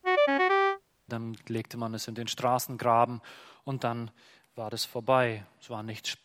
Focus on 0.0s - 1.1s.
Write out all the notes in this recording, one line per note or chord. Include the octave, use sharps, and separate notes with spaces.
F#4
D5
C#4
F#4
G4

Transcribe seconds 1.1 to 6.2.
dann legte man es in den Straßengraben und dann war das vorbei. Es war nichts,